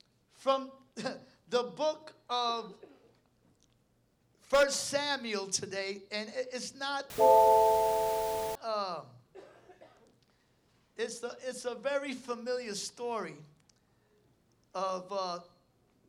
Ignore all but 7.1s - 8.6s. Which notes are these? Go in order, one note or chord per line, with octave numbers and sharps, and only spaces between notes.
A4 C5 E5 A5